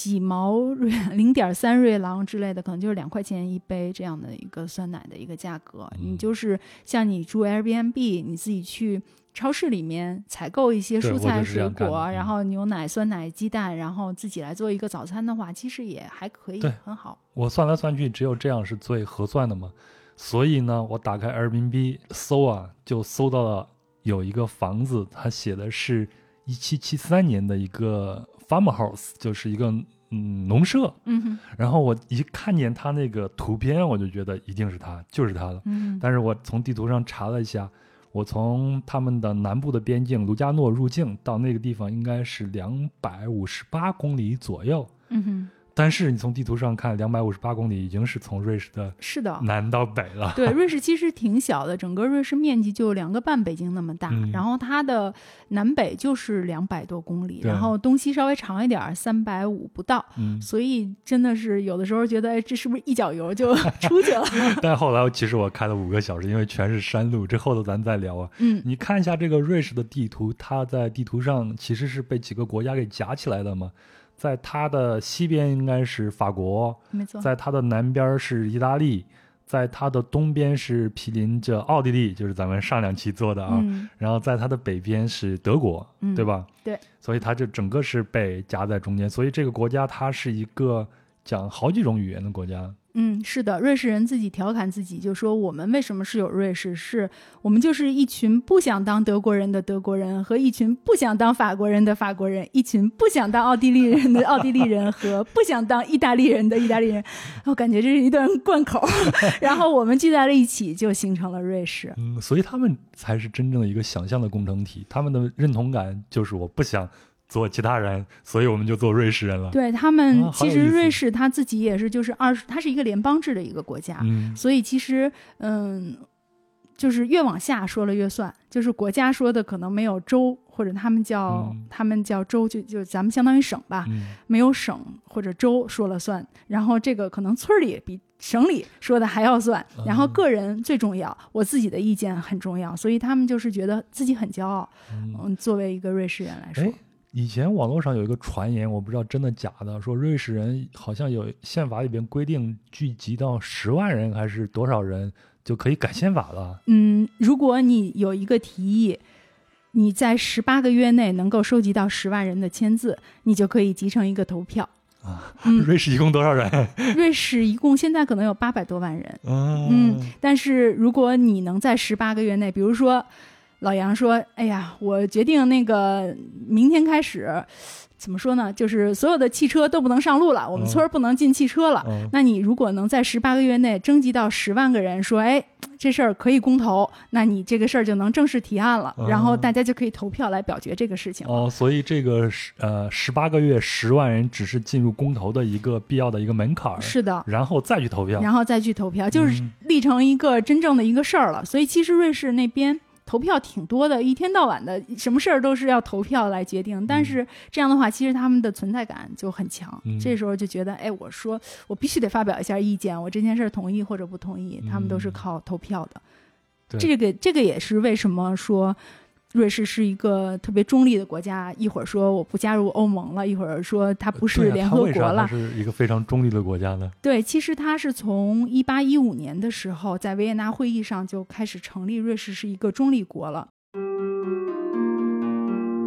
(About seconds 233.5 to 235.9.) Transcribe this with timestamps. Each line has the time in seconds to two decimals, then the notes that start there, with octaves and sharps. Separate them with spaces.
233.74 G3 G4
233.98 G3 G4
234.23 G3 F#4
234.47 D#4 F4
234.73 A#3
234.98 A#3
235.22 A#2
235.47 G3